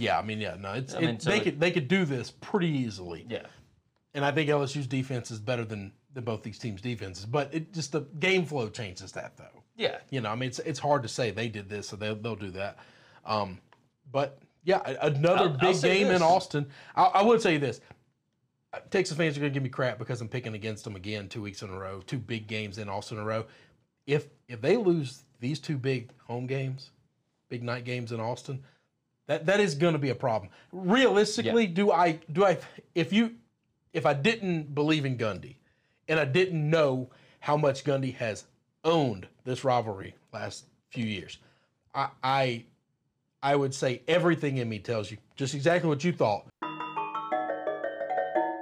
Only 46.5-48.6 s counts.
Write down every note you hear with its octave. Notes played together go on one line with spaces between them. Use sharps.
D#4 B5 D#6
B5 D#6
G#4 A5 C#6
C#6 E6
D#4 D#5 F#5
C#5 E5
G#4 D#5
C#5 E5
C#5 E5
F#5
C#5 E5
E4 D#5 F#5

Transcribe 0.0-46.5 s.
Yeah, I mean, yeah, no, it's I mean, so they it- could they could do this pretty easily. Yeah. and I think LSU's defense is better than than both these teams' defenses. But it just the game flow changes that though. Yeah. You know, I mean, it's it's hard to say they did this, so they'll they'll do that. Um, but yeah, another I'll- I'll big game this. in Austin. I, I would say this. Texas fans are going to give me crap because I'm picking against them again two weeks in a row, two big games in Austin in a row. if if they lose these two big home games, big night games in Austin, that that is going to be a problem. Realistically, Yeah. do I do I if you if I didn't believe in Gundy and I didn't know how much Gundy has owned this rivalry last few years, I I, I would say everything in me tells you just exactly what you thought.